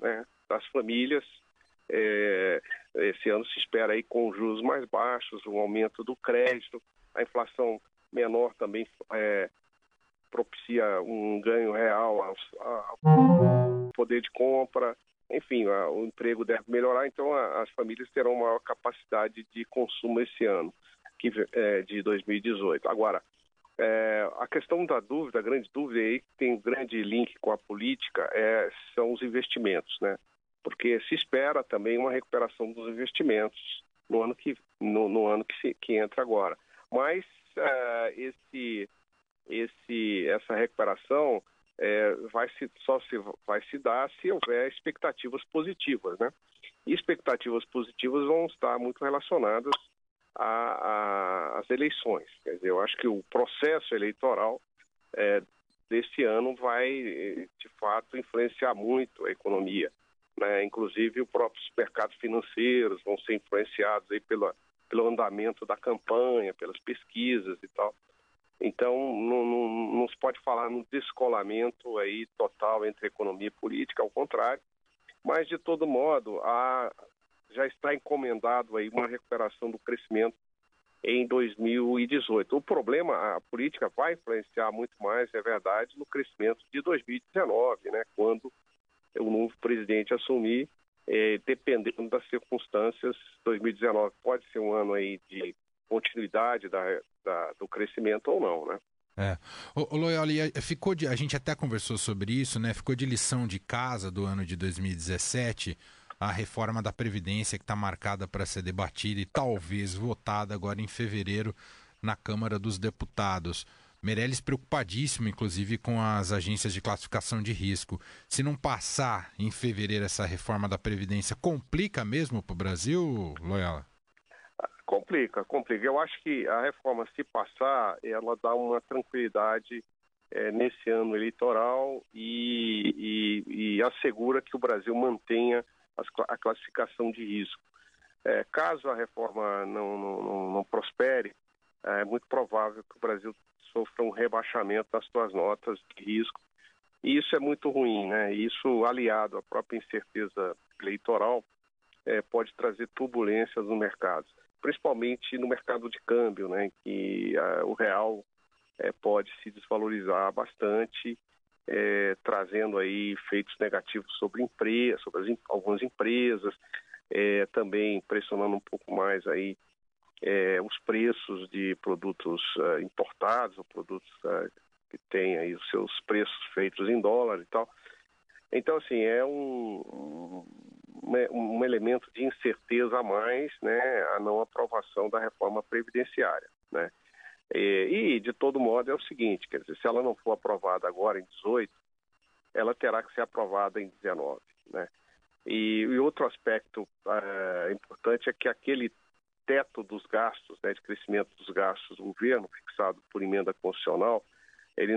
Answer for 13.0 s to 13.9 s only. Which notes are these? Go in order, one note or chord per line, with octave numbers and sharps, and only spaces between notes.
D#3
C4
F3
B2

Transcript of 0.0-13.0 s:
né, das famílias. É, esse ano se espera aí com juros mais baixos, um aumento do crédito, a inflação menor também é, propicia um ganho real ao, ao,